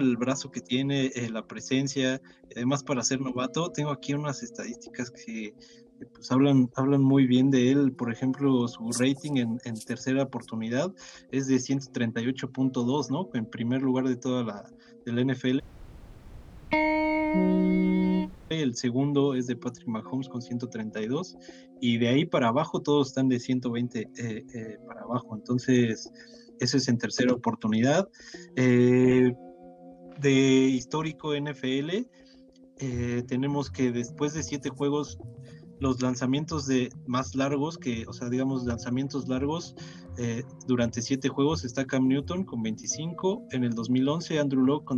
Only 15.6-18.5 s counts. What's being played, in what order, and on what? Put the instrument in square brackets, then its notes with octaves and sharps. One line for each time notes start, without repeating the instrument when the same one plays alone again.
[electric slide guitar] D#4 [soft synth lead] C#7
[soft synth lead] F#3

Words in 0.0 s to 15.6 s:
El brazo que tiene, la presencia, además para ser novato, tengo aquí unas estadísticas que pues hablan, hablan muy bien de él. Por ejemplo, su rating en, tercera oportunidad es de 138.2, ¿no? En primer lugar de toda la del NFL.